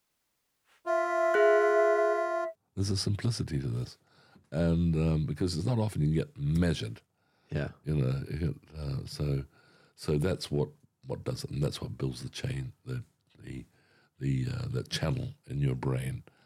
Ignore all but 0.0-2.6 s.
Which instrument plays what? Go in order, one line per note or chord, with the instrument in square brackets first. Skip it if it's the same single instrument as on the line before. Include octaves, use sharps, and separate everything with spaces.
[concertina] F4 [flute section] E5
[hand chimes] G#4 F#6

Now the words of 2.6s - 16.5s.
There's a simplicity to this, and um, because it's not often you get measured Yeah. you know you get, uh, so so that's what what does it and that's what builds the chain the the the uh, that channel in your brain